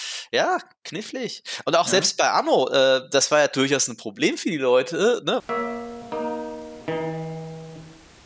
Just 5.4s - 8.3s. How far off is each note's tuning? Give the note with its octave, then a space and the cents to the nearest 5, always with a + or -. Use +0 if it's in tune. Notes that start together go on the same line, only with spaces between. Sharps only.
A#3 +20 C#5 +15 E5 +0
A#3 +25 D#4 +0
E3 -40 D#4 +10